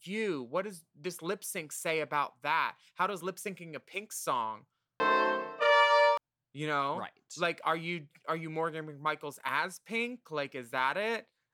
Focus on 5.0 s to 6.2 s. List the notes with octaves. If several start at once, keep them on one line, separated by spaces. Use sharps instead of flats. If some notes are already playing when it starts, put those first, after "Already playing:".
Already playing: F#2 D#3 F#3 A3 A4 C5
A#4 D5